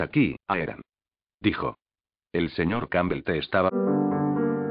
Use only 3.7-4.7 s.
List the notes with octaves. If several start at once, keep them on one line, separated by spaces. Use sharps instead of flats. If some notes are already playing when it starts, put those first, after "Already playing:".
Already playing: G3 A#3 B3
D3
D3
A#3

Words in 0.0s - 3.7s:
aquí, Aeran. Dijo. El señor Campbell te estaba